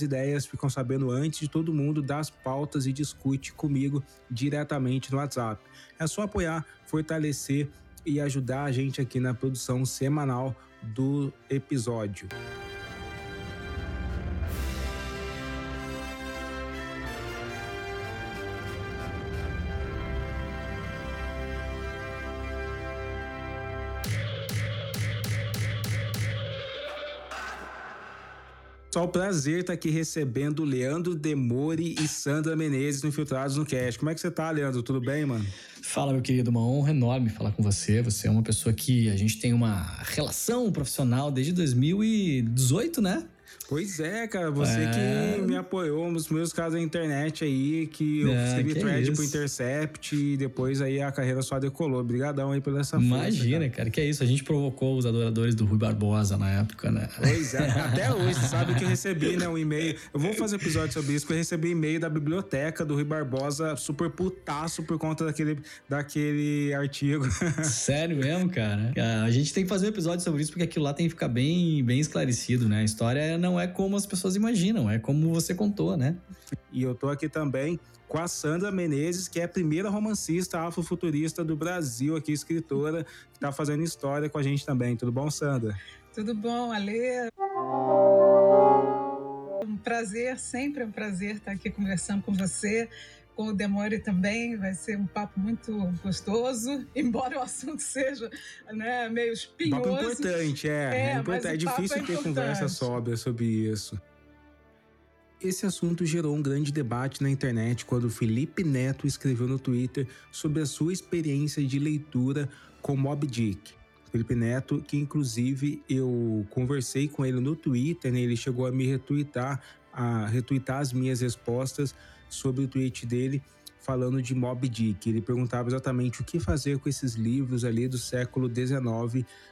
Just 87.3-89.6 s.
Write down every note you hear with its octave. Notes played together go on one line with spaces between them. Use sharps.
G4
C3 F4
C#4
G3 D#4
D#4
C3 F4
G4
C#4 G#4
C#4
C#3
G3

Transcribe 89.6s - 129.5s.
Um prazer, sempre é um prazer estar aqui conversando com você com o Demore também, vai ser um papo muito gostoso, embora o assunto seja né, meio espinhoso. Papo importante, é. É, é, importante. é difícil é ter conversa sóbria sobre isso. Esse assunto gerou um grande debate na internet quando Felipe Neto escreveu no Twitter sobre a sua experiência de leitura com Mob Dick. Felipe Neto, que inclusive eu conversei com ele no Twitter, né? ele chegou a me retweetar, a retweetar as minhas respostas sobre o tweet dele falando de Mob Dick. Ele perguntava exatamente o que fazer com esses livros ali do século XIX,